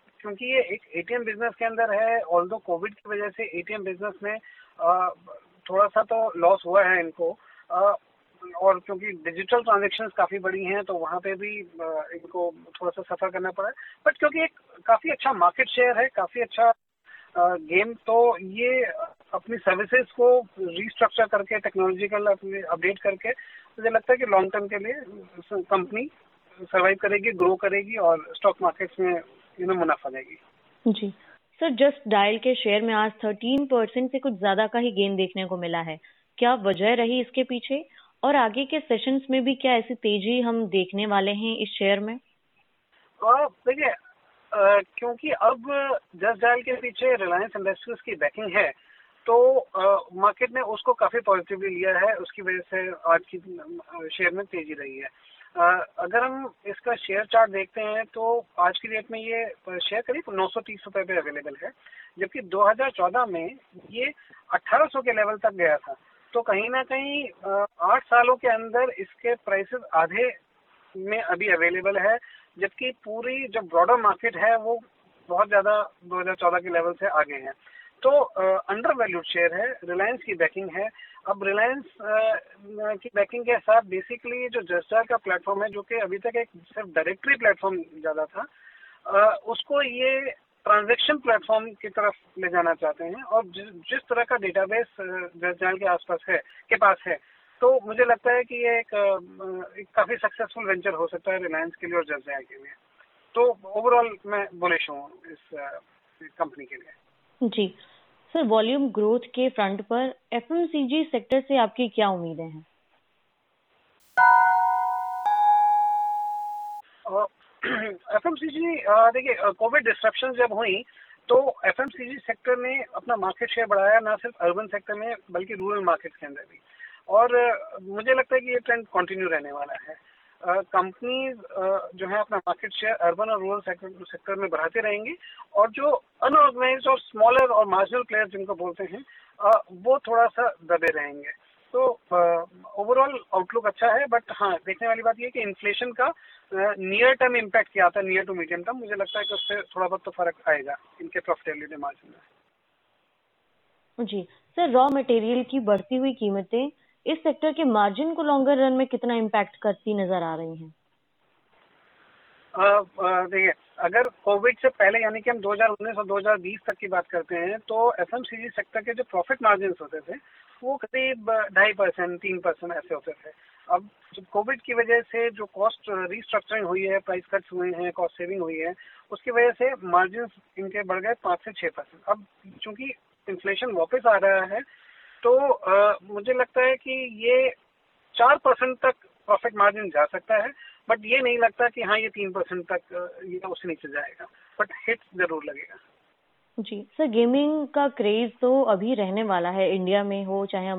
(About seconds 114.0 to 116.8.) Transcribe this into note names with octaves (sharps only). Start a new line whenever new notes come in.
F#5 A#5 B5 F#6
G#5